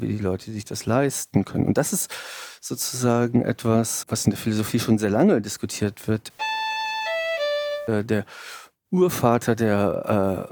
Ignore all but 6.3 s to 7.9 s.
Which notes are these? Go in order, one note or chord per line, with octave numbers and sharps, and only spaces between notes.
A5
E5
D5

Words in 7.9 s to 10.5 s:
Der Urvater der